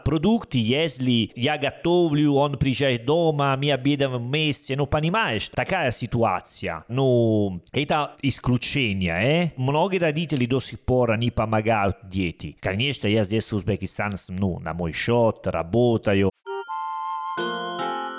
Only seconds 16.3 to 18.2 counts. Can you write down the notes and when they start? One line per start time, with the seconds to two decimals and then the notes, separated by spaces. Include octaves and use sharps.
16.47 G4 A#5 F6
16.68 A5 C6
17.37 F3 A3 A#3 A#4 F#6 G7
17.79 C4 G4 A4 G#5 E6 F6 A#6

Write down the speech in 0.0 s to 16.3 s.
продукты, если я готовлю, он приезжает дома, мы обедаем вместе, ну, понимаешь, такая ситуация. Ну, это исключение, э? Многие родители до сих пор не помогают дети. Конечно, я здесь в Узбекистане, ну, на мой счет, работаю,